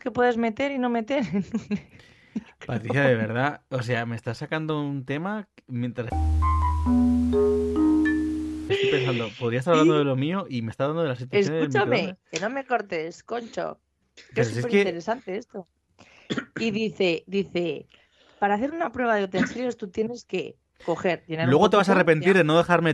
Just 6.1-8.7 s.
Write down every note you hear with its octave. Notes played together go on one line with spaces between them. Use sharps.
D#2
C6
B5
B3
G#4
D#4
A6